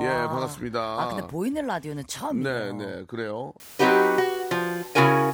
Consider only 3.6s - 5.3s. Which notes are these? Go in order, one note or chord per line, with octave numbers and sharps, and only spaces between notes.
F#3 C4 D#4 F#4 G4 B4
F#4
F3
C#3 E4 F#4 A#4 G#5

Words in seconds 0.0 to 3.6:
예, 반갑습니다. 아, 근데 보이는 라디오는 네, 처음이에요. 네, 그래요.